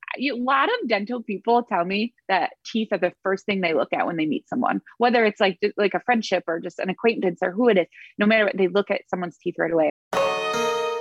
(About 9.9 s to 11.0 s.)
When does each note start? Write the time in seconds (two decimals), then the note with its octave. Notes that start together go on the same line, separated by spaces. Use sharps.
10.13 D3 F#3 A4 C#5 D#5
10.54 A#3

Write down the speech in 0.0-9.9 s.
a lot of dental people tell me that teeth are the first thing they look at when they meet someone, whether it's like like a friendship or just an acquaintance or who it is. No matter what, they look at someone's teeth right away.